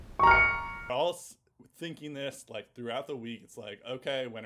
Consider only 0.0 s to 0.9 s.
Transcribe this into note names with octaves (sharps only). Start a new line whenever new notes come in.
A#5 C#6 F6 C#7